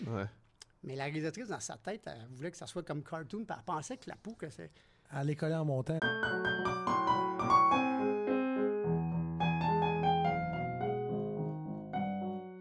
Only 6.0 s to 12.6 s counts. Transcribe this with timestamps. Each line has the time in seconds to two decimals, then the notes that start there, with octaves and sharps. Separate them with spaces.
6.02 A3 G6
6.23 F#6
6.31 F#3
6.45 G6
6.59 F#3
6.65 D6
6.87 A2 C6
7.07 B5
7.15 F#3
7.39 A2 D6
7.50 C#6
7.71 C4 G#5
7.99 G#3
8.27 C4
8.56 G#3
8.84 E2
9.12 E2
9.40 E2 G#5
9.61 A5
9.68 G#3
9.82 G#5
9.96 E2
10.03 G5
10.24 F#1 F5
10.53 B2 F5
10.80 G#3 F#5
11.09 G#1
11.37 D#3
11.65 G#1
11.93 G2 F#5
12.21 F#3